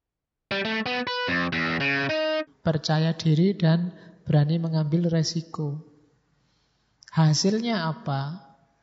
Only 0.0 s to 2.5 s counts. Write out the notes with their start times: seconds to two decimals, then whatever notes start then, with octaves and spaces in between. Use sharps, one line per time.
0.51 G3
0.65 A3
0.86 B3
1.07 B4
1.27 F2
1.53 E2
1.80 C#3
2.09 D#4